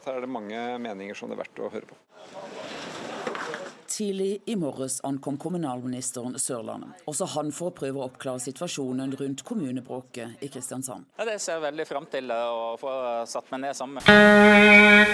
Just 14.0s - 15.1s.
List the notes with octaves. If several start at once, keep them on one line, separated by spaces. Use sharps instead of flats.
G#3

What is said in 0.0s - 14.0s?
at her er det mange meninger som det er verdt å høre på. Tidlig i morges ankom kommunalministeren Sørlandet. Også han for å prøve å oppklare situasjonen rundt kommunebråket i Kristiansand. Ja, det ser jeg veldig fram til å få satt meg ned sammen